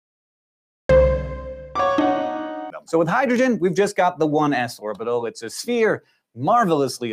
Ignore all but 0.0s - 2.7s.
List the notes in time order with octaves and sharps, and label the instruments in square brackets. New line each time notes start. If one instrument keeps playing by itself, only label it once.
[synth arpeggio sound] C2 D3 [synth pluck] C5
[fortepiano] C#5 F#5 D6
[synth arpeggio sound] D4 [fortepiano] D#4 F#5